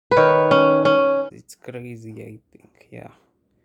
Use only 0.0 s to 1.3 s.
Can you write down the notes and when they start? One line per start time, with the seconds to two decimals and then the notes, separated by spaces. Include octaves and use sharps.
0.11 B4
0.17 D#3 C#5
0.51 C#4
0.85 C#4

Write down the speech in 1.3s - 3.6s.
It's crazy i think. Yeah.